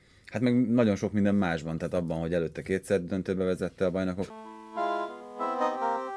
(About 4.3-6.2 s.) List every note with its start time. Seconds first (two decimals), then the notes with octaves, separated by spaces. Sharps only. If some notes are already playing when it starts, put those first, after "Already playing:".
Already playing: A3
4.44 E4
4.76 G#3 F4 F5
5.08 B3
5.39 C4 E4 E5
5.60 D#4 D#5
5.71 G4
5.81 A#3 A#4